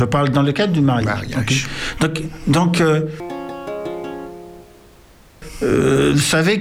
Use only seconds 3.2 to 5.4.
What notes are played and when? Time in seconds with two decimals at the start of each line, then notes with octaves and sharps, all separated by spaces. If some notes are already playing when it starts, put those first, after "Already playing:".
Already playing: F3
3.30 C#4
3.49 C#4
3.67 G#3
3.85 F3
4.04 C#4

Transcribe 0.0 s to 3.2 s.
parle dans le cadre du mariage. Donc, donc euh,